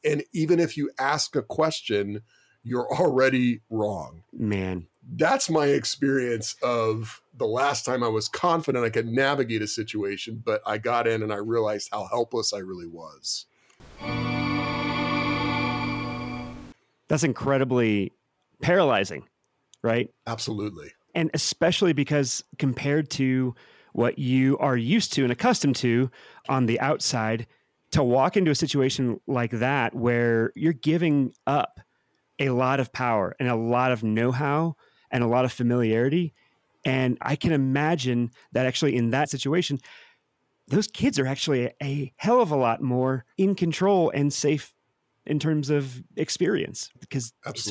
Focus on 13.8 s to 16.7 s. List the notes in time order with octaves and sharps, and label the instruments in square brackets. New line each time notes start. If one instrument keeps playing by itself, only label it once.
[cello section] E2 A#2 B3 [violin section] D4 C#6 D7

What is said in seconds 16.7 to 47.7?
That's incredibly paralyzing, right? Absolutely. And especially because compared to what you are used to and accustomed to on the outside to walk into a situation like that where you're giving up a lot of power and a lot of know-how and a lot of familiarity and i can imagine that actually in that situation those kids are actually a, hell of a lot more in control and safe in terms of experience because Absolutely.